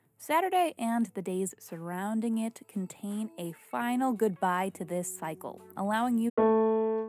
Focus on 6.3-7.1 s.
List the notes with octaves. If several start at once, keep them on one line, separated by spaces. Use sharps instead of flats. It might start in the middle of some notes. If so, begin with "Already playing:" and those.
A3